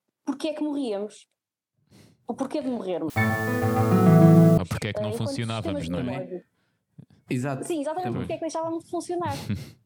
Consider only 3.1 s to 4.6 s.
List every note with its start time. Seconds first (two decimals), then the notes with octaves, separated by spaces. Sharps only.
3.16 A2 A6 C#7
3.32 A2
3.47 B3
3.62 A2
3.76 A2
3.91 F#3
4.06 E3
4.21 E3
4.37 E3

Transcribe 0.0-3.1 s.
porque é que morríamos. O porquê de morrermos.